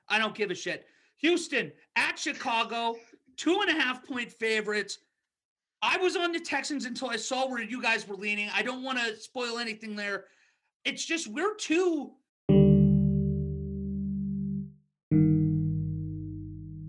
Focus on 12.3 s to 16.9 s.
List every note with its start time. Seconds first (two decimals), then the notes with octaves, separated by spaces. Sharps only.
12.49 D#2 D3 G3
15.11 G1 G2 D#3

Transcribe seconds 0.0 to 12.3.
I don't give a shit. Houston at Chicago, two and a half point favorites. I was on the Texans until I saw where you guys were leaning. I don't want to spoil anything there. It's just we're too.